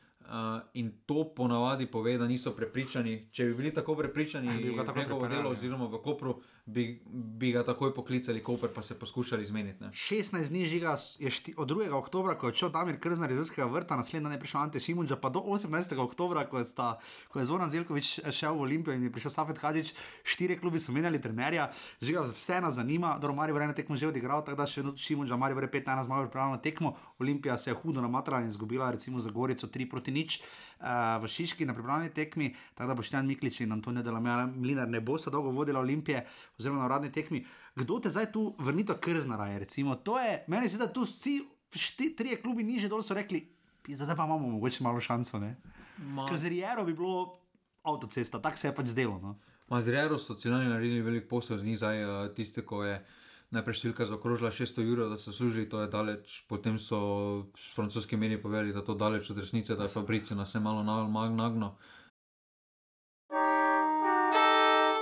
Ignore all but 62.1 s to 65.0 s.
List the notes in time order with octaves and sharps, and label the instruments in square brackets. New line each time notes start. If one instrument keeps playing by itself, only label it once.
[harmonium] D#4 [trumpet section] G4 C#5
[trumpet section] F#4 G4
[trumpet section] G4 D#5 [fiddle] A4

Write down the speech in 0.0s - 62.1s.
Uh, in to ponavadi pove, da niso prepričani. Če bi bili tako prepričani, bi ga takoj njegovo pripeljali, delo, ja. oziroma v Kopru, bi, bi ga takoj poklicali, Koper pa se poskušali zmeniti. Ne. 16 dni žiga je šti, od 2. oktobra, ko je odšel Damir Krznar iz Ruskega vrta, naslednji dan je prišel Ante Šimunča, pa do 18. oktobra, ko je, sta, ko je Zoran Zelkovič šel v Olimpijo in je prišel Safet Hadžič, štiri klubi so menjali trenerja, žiga vse nas zanima, dobro, Marijo Vrena tekmo že odigral, tako da še vedno Šimunča, Marijo Vrena 15 zmagal pripravljeno tekmo, Olimpija se je hudo namatrala in izgubila recimo za Gorico 3 proti nič. Uh, v Šiški na pripravljeni tekmi, tako da Boštjan Miklič in Antonijo Delamela Mlinar ne bo se dolgo vodila Olimpije, oziroma na uradni tekmi. Kdo te zdaj tu vrnito krznara je? Recimo? To je, meni se da tu vsi šti, trije klubi niže dol so rekli, zdaj pa imamo mogoče malo šanso. Ne? Ma- Ker z Riero bi bilo avtocesta, tako se je pač zdelo. No? Ma z Rero so celani naredili velik posel z njim, zdaj uh, tiste, ko je najprej številka zaokrožila 600 ur, da so služili, to je daleč. Potem so s francoskimi mediji povedali, da je to daleč od resnice, da je Fabricio nas je malo nagno.